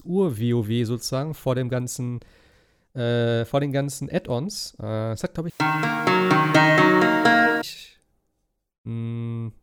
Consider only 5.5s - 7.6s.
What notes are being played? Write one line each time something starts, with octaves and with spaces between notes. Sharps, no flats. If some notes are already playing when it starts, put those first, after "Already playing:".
D#3
A#3
F#3
D#3
D#3 D#4
F#3
A#3
A#3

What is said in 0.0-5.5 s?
Ur-WoW sozusagen vor dem ganzen, äh, vor den ganzen Add-ons. Äh, es hat, glaube